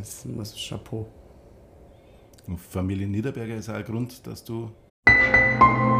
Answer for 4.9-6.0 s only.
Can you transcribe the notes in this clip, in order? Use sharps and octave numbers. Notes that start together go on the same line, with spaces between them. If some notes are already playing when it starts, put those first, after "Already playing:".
B2 A3 C4 B6
B6
C6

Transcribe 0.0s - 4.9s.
das muss Chapeau. Und Familie Niederberger ist auch ein Grund, dass du